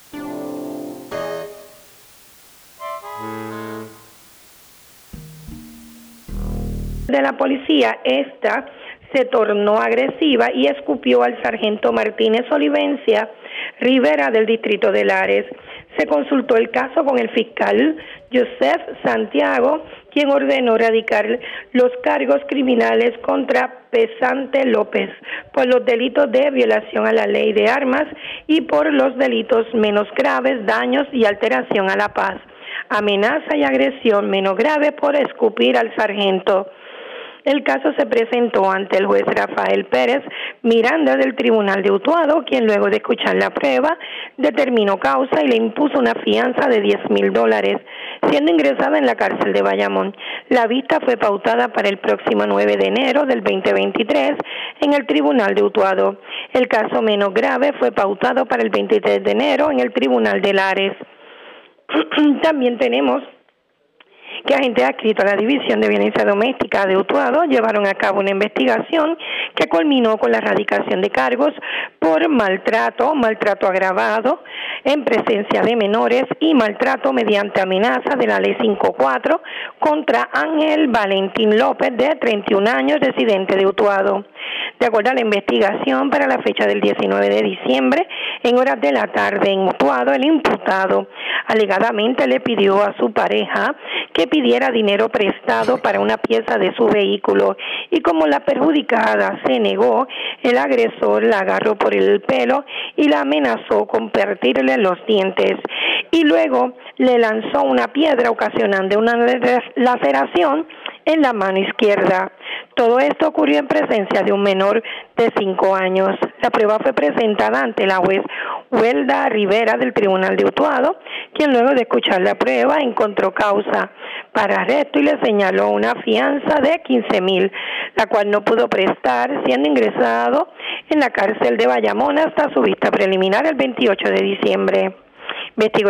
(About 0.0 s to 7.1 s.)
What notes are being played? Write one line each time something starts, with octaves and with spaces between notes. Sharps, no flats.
A2 C3 F3 D4
E2 G#4 D#5
D5 E5 C6
G#4 B5
A2
G#3
D#3
A#3 D#4
D#1